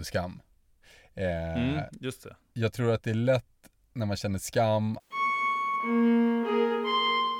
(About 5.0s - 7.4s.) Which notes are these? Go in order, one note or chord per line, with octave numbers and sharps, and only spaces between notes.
C#6
A#3
G#4 A#4
C6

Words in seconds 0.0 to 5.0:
skam. Eh, mm, just det. Jag tror att det är lätt när man känner skam